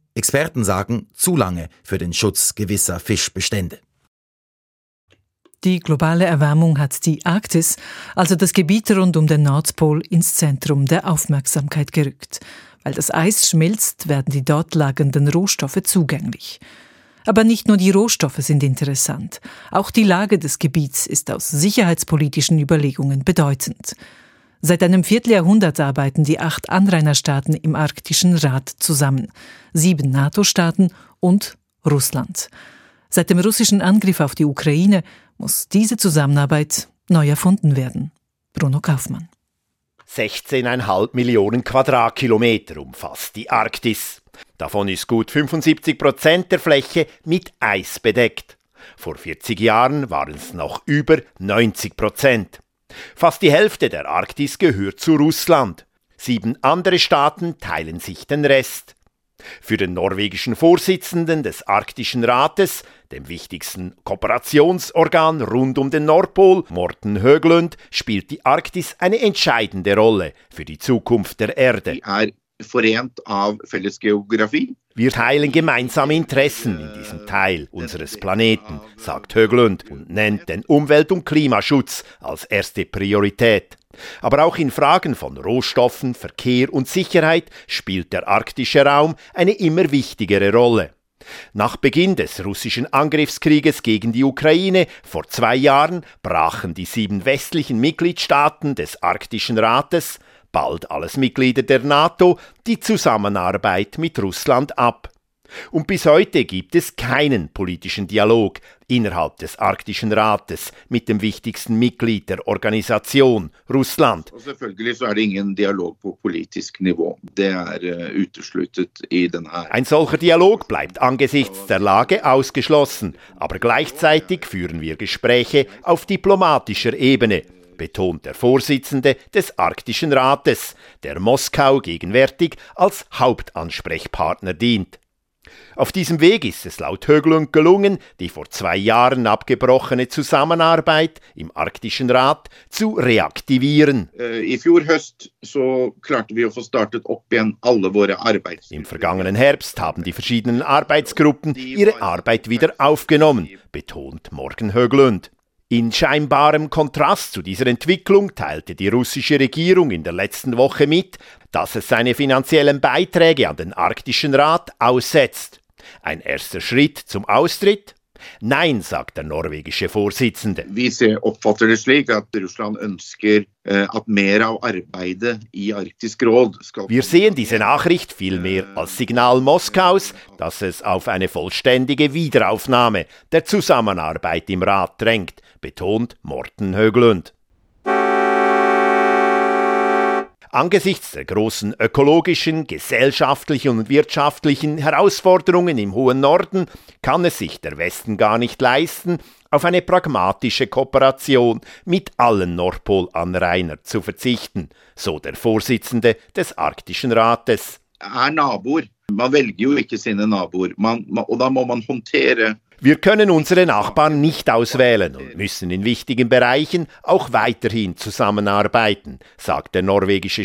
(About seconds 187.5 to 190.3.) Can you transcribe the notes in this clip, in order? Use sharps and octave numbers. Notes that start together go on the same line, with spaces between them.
A3 C#4 F#4 G4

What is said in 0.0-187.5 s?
Experten sagen zu lange für den Schutz gewisser Fischbestände. Die globale Erwärmung hat die Arktis, also das Gebiet rund um den Nordpol, ins Zentrum der Aufmerksamkeit gerückt. Weil das Eis schmilzt, werden die dort lagernden Rohstoffe zugänglich. Aber nicht nur die Rohstoffe sind interessant. Auch die Lage des Gebiets ist aus sicherheitspolitischen Überlegungen bedeutend. Seit einem Vierteljahrhundert arbeiten die acht Anrainerstaaten im Arktischen Rat zusammen, sieben NATO-Staaten und Russland. Seit dem russischen Angriff auf die Ukraine muss diese Zusammenarbeit neu erfunden werden. Bruno Kaufmann. 16,5 Millionen Quadratkilometer umfasst die Arktis. Davon ist gut 75 Prozent der Fläche mit Eis bedeckt. Vor 40 Jahren waren es noch über 90 Prozent. Fast die Hälfte der Arktis gehört zu Russland. Sieben andere Staaten teilen sich den Rest. Für den norwegischen Vorsitzenden des Arktischen Rates, dem wichtigsten Kooperationsorgan rund um den Nordpol, Morten Höglund, spielt die Arktis eine entscheidende Rolle für die Zukunft der Erde. Wir teilen gemeinsame Interessen in diesem Teil unseres Planeten, sagt Höglund und nennt den Umwelt- und Klimaschutz als erste Priorität. Aber auch in Fragen von Rohstoffen, Verkehr und Sicherheit spielt der arktische Raum eine immer wichtigere Rolle. Nach Beginn des russischen Angriffskrieges gegen die Ukraine vor zwei Jahren brachen die sieben westlichen Mitgliedstaaten des Arktischen Rates bald alles Mitglieder der NATO, die Zusammenarbeit mit Russland ab. Und bis heute gibt es keinen politischen Dialog innerhalb des Arktischen Rates mit dem wichtigsten Mitglied der Organisation, Russland. Ein solcher Dialog bleibt angesichts der Lage ausgeschlossen, aber gleichzeitig führen wir Gespräche auf diplomatischer Ebene betont der Vorsitzende des Arktischen Rates, der Moskau gegenwärtig als Hauptansprechpartner dient. Auf diesem Weg ist es laut Höglund gelungen, die vor zwei Jahren abgebrochene Zusammenarbeit im Arktischen Rat zu reaktivieren. Äh, I fjor høst så klarte vi å få startet opp igjen alle våre arbeids... Im vergangenen Herbst haben die verschiedenen Arbeitsgruppen ihre Arbeit wieder aufgenommen, betont Morgen Höglund. In scheinbarem Kontrast zu dieser Entwicklung teilte die russische Regierung in der letzten Woche mit, dass es seine finanziellen Beiträge an den Arktischen Rat aussetzt. Ein erster Schritt zum Austritt? Nein, sagt der norwegische Vorsitzende. Vi oppfatter det slik at Russland ønsker eh, at mer av arbeidet i Arktisk råd skal Wir sehen diese Nachricht vielmehr als Signal Moskaus, dass es auf eine vollständige Wiederaufnahme der Zusammenarbeit im Rat drängt, betont Morten Höglund.